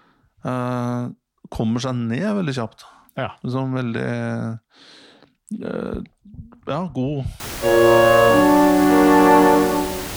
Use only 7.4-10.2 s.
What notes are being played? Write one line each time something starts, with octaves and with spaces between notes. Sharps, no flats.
A#2 C#5
F#3 C#4 D4
A#3